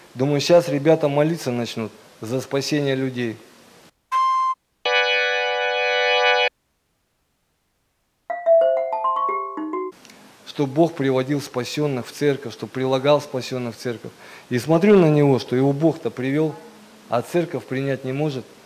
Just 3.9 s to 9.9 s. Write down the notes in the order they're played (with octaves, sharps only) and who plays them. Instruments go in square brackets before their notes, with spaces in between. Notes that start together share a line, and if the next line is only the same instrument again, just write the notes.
[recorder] C6
[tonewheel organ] B4 D5 F#5 G#5
[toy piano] F5
E5
C5
F#5
A5
C6
C#6
G4
D#4
F#4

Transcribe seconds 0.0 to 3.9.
думаю, сейчас ребята молиться начнут за спасение людей.